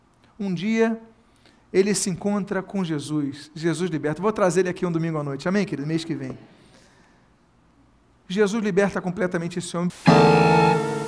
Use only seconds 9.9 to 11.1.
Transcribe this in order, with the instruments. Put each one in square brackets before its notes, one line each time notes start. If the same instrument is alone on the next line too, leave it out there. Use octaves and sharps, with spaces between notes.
[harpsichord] A1 G#2 D3 [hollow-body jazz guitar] E2 [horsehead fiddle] A4 A#4 [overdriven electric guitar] G#5 A5